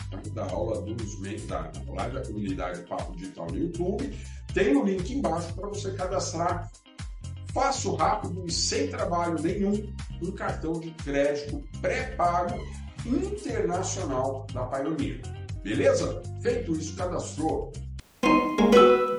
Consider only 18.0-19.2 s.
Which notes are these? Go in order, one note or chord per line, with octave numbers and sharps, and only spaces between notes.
B3 D#4 C6
G#3 A#3
B3 F#4 B4 E6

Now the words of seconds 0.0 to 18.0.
Da aula dos da live da comunidade Papo Digital no YouTube, tem o um link embaixo para você cadastrar fácil, rápido e sem trabalho nenhum um cartão de crédito pré-pago internacional da Pioneer. Beleza? Feito isso, cadastrou.